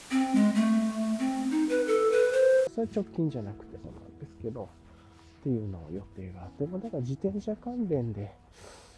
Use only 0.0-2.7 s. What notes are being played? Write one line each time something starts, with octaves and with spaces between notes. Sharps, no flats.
C4
G#3
A3
C4
D#4
B4
A4
B4
C5